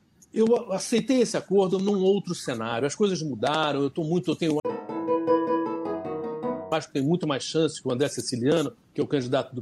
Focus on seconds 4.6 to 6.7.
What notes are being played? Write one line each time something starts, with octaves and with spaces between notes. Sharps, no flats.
B4
G#2 A4
E3 A4
E3 B4
E3 B4
E3 B4
E3 A4
F#2 G#4
D#3 F#4
D#3 D#4
F#2 B3